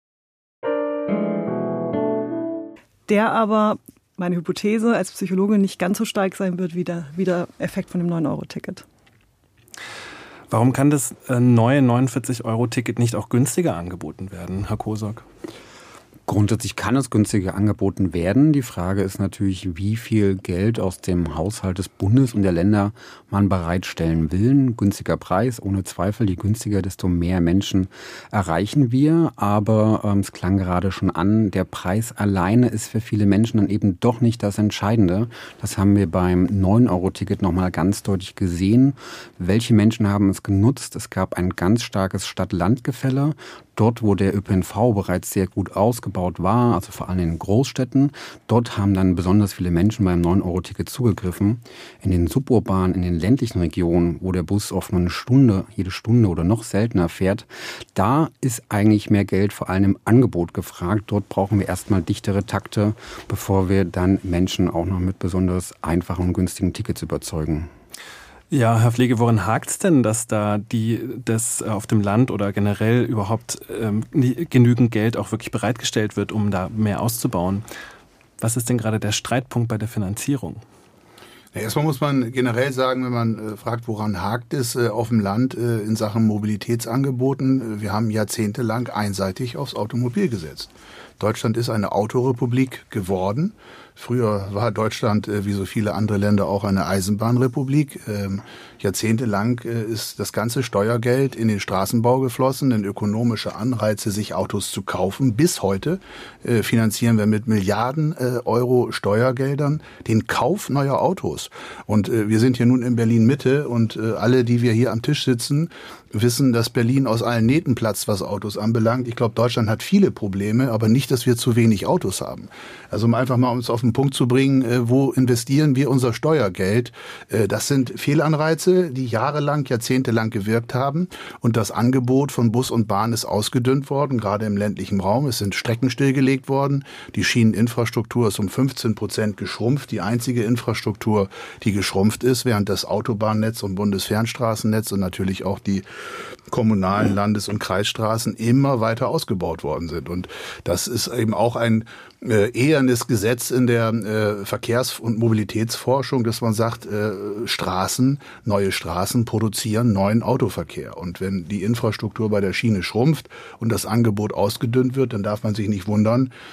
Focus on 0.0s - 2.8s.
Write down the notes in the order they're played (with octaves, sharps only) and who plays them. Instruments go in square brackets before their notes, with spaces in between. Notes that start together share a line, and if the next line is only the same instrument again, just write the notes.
[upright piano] D4 A#4 C5
[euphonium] E3 [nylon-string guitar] F3 G#3 A3
[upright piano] B2
[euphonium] A3 [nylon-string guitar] D4
[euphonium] E4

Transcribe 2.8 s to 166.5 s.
der aber meine Hypothese als Psychologe nicht ganz so stark sein wird wie der, wie der Effekt von dem 9-Euro-Ticket. Warum kann das äh, neue 49-Euro-Ticket nicht auch günstiger angeboten werden, Herr Kosok? Grundsätzlich kann es günstiger angeboten werden. Die Frage ist natürlich, wie viel Geld aus dem Haushalt des Bundes und der Länder man bereitstellen will. Ein günstiger Preis, ohne Zweifel. Je günstiger, desto mehr Menschen erreichen wir. Aber ähm, es klang gerade schon an, der Preis alleine ist für viele Menschen dann eben doch nicht das Entscheidende. Das haben wir beim 9-Euro-Ticket nochmal ganz deutlich gesehen. Welche Menschen haben es genutzt? Es gab ein ganz starkes Stadt-Land-Gefälle dort, wo der ÖPNV bereits sehr gut ausgebaut war, also vor allem in Großstädten, dort haben dann besonders viele Menschen beim 9-Euro-Ticket zugegriffen. In den suburbanen, in den ländlichen Regionen, wo der Bus oft nur eine Stunde, jede Stunde oder noch seltener fährt, da ist eigentlich mehr Geld vor allem im Angebot gefragt. Dort brauchen wir erstmal dichtere Takte, bevor wir dann Menschen auch noch mit besonders einfachen und günstigen Tickets überzeugen. Ja, Herr Pflege, woran hakt es denn, dass da die das auf dem Land oder generell überhaupt ähm, genügend Geld auch wirklich bereitgestellt wird, um da mehr auszubauen? Was ist denn gerade der Streitpunkt bei der Finanzierung? Erstmal muss man generell sagen, wenn man äh, fragt, woran hakt es äh, auf dem Land äh, in Sachen Mobilitätsangeboten, wir haben jahrzehntelang einseitig aufs Automobil gesetzt. Deutschland ist eine Autorepublik geworden. Früher war Deutschland, äh, wie so viele andere Länder, auch eine Eisenbahnrepublik. Jahrzehntelang äh, ist das ganze Steuergeld in den Straßenbau geflossen, in ökonomische Anreize, sich Autos zu kaufen. Bis heute äh, finanzieren wir mit Milliarden Euro Steuergeldern den Kauf neuer Autos. Und wir sind hier nun in Berlin Mitte und alle, die wir hier am Tisch sitzen, wissen, dass Berlin aus allen Nähten platzt, was Autos anbelangt. Ich glaube, Deutschland hat viele Probleme, aber nicht, dass wir zu wenig Autos haben. Also um einfach mal uns auf den Punkt zu bringen, äh, wo investieren wir unser Steuergeld? Äh, das sind Fehlanreize, die jahrelang, jahrzehntelang gewirkt haben. Und das Angebot von Bus und Bahn ist ausgedünnt worden, gerade im ländlichen Raum. Es sind Strecken stillgelegt worden. Die Schieneninfrastruktur ist um 15 Prozent geschrumpft. Die einzige Infrastruktur, die geschrumpft ist, während das Autobahnnetz und Bundesfernstraßennetz und natürlich auch die kommunalen Landes- und Kreisstraßen immer weiter ausgebaut worden sind. Und das ist eben auch ein äh, ehernes Gesetz in der äh, Verkehrs- und Mobilitätsforschung, dass man sagt, äh, Straßen, neue Straßen produzieren neuen Autoverkehr. Und wenn die Infrastruktur bei der Schiene schrumpft und das Angebot ausgedünnt wird, dann darf man sich nicht wundern,